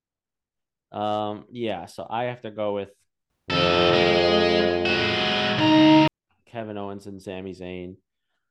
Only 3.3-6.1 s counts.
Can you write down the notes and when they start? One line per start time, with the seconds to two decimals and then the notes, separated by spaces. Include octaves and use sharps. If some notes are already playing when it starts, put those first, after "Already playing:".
3.50 F2 D#3 A4
3.93 G#3
4.86 G#3 F#4
5.58 D2 D#4 A#5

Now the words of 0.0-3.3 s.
Um, yeah, so I have to go with